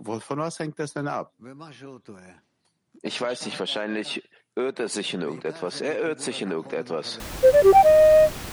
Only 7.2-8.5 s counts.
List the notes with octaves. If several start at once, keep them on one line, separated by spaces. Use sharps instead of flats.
C5
D5
G4
G5
D#5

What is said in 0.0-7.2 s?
Von was hängt das denn ab? Ich weiß nicht, wahrscheinlich irrt er sich in irgendetwas. Er irrt sich in irgendetwas.